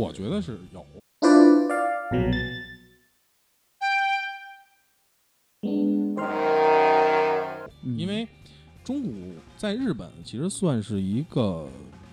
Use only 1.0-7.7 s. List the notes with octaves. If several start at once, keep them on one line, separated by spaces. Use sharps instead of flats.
D4 E4 F4 B4 C5 D5
D5 F5
A#1 B2 F#3
A6
G5
G#3 B3 D4
F#2 D#3 C5 C6 F6